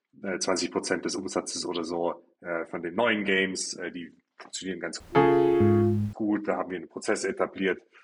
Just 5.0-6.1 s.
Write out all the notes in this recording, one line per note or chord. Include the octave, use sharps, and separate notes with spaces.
C#3 F4 G#4 A4
G#2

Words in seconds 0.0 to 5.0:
20 Prozent des Umsatzes oder so äh, von den neuen Games, äh, die funktionieren ganz